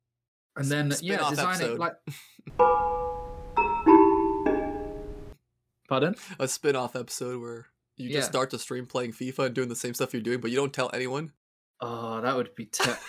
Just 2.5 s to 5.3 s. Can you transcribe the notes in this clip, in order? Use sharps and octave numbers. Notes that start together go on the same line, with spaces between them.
B4 G#5 B5 D6
G#4 A#5 E6
D#4 E4 G4 A5 B5
D4 G#4 D#5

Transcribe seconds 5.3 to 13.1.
Pardon? a spin-off episode where you Yeah. just start the stream playing FIFA and doing the same stuff you're doing, but you don't tell anyone. Oh, that would be te-